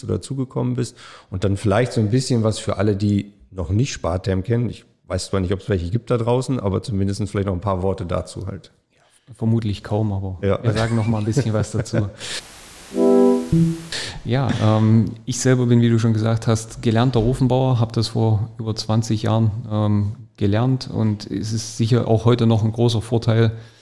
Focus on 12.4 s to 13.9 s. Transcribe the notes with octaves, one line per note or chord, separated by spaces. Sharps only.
G3 B3 E4
E3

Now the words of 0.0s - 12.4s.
oder zugekommen bist und dann vielleicht so ein bisschen was für alle, die noch nicht Spartherm kennen. Ich weiß zwar nicht, ob es welche gibt da draußen, aber zumindest vielleicht noch ein paar Worte dazu halt. Vermutlich kaum, aber ja. wir sagen noch mal ein bisschen was dazu.